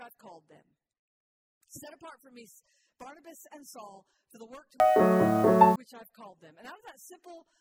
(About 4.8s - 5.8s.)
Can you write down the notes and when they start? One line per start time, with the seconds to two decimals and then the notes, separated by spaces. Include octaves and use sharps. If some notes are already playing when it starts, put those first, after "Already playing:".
Already playing: D#5 F#5
4.96 F#3 A3
5.20 A2
5.44 F#3 A3
5.61 A5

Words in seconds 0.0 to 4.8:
I've called them. Set apart for me Barnabas and Saul for the work to